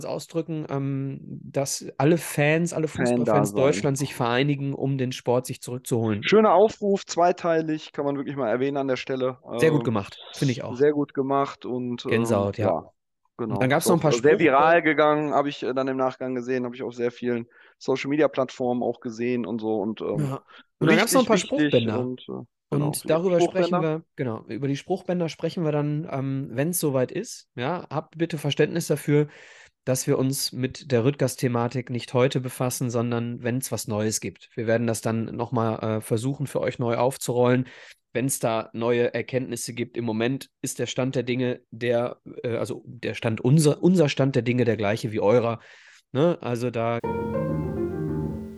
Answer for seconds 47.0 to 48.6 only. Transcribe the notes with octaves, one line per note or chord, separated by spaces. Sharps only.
F1 A#4
F1
D#3 C5
D#2
F1 G4
F1 F4
D#3 G4
D#2
F1